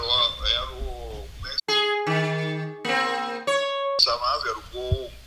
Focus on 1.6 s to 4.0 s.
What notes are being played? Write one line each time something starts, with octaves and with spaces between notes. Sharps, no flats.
G#4
D#3
A#3 C4
C#5